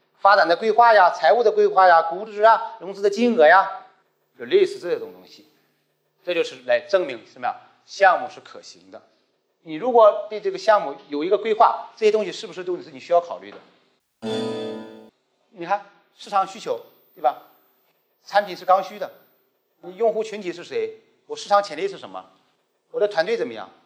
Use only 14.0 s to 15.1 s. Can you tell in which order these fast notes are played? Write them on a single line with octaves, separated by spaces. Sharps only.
A2 D4 B3 D#4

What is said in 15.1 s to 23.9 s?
你看市场需求，对吧？产品是刚需的，你用户群体是谁？我市场潜力是什么？我的团队怎么样？